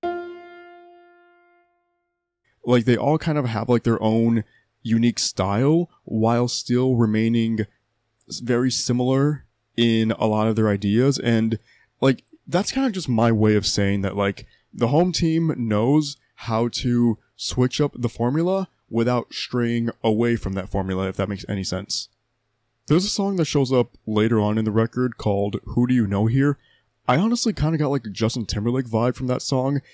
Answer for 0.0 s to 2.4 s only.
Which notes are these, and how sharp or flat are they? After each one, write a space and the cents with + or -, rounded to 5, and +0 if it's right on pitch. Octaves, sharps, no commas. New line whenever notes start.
F4 +0